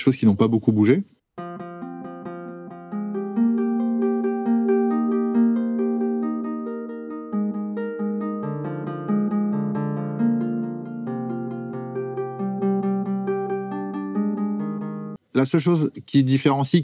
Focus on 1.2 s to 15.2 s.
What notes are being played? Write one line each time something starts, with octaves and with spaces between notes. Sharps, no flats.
F3
F3
C4
F3
F3
C4
F3
G#3
G4
A#3
G4
C5
G4
G4
A#3
G4
D#4
G4
A#3
C5
G4
G4
D#4
D#4
A#4
A#4
D#4
G#3
G#3
A#4
G#3
D#4
D3
F3
F3
G#3
G#3
D3
D3
F3
A#3
F4
A#3
F4
C3
F4
F4
C3
G4
G4
G3
G3
G3
G3
G4
G4
D4
D4
G#3
G#3
D#3
D#3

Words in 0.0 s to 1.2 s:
choses qui n'ont pas beaucoup bougé.